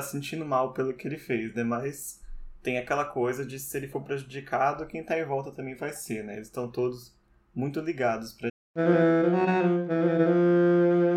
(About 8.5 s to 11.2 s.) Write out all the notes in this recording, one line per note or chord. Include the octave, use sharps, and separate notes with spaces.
E3
F3
E3
F3
F#3
F#3
F3
E3
F3
E3
E3
F3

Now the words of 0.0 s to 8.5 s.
se sentindo mal pelo que ele fez, né? Mas tem aquela coisa de se ele for prejudicado, quem tá em volta também vai ser, né? Eles estão todos muito ligados pra